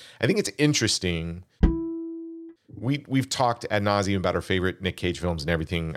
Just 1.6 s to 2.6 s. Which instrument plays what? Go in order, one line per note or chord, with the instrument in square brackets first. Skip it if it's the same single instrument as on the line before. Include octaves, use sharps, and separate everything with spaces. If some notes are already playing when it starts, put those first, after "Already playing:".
[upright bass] E4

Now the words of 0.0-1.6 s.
I think it's interesting.